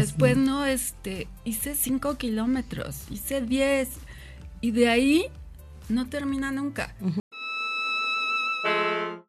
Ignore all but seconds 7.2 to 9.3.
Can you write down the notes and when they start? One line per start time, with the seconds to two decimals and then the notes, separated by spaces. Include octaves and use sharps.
7.38 E6
8.64 F3 G#3 A3